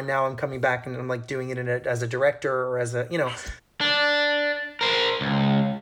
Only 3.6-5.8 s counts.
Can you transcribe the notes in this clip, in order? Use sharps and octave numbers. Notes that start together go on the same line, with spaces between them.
D4
A#4 C5
C#2